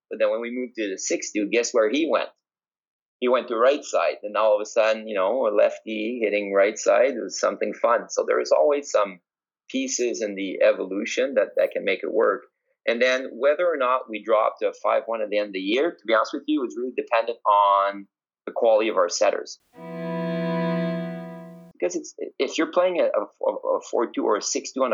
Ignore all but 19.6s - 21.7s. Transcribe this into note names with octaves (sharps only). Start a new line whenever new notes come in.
F3 B3 E4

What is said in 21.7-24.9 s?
Because it's if you're playing a, a, a four two or a six two on